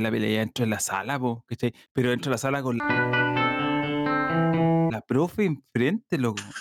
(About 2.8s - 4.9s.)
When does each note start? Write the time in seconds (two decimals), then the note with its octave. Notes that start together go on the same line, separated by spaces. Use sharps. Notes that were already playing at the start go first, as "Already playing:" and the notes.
Already playing: D4
2.89 B2 B4
3.13 D4 B4
3.36 C4 A4
3.59 D3
3.83 D3
4.06 C4
4.30 E3
4.54 E3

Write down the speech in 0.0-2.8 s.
la pelea dentro de la sala, po, ¿cachai? Pero dentro de la sala con